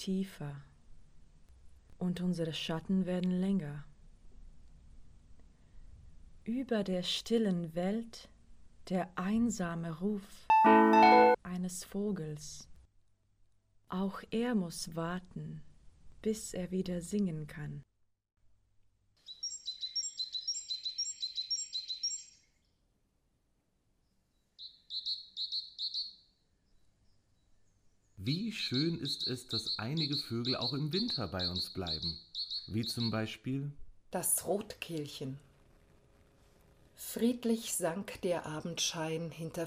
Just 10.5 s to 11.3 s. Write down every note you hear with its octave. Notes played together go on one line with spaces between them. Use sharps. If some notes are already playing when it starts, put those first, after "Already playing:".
Already playing: A5
A3 C#4 E4 A4
A5
F#5
B4